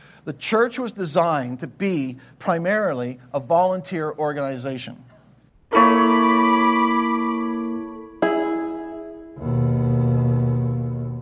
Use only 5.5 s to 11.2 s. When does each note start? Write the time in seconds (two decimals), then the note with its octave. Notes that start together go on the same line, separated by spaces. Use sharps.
5.73 A#3 E4 A4 A#4 C#5 B5 D6
8.22 E4 G#4
9.38 D#2 B2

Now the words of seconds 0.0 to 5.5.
the church was designed to be primarily a volunteer organization.